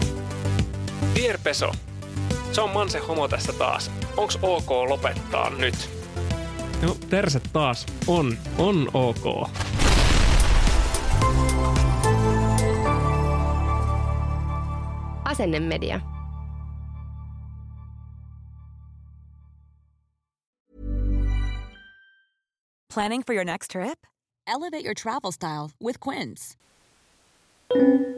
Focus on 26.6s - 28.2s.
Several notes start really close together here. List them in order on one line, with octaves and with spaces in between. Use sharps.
B4 C#4 C4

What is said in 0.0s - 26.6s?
Dear Peso, se on Manse homo tässä taas. Onks ok lopettaa nyt? No, terset taas. On, on ok. Asennemedia. Planning for your next trip? Elevate your travel style with Quince.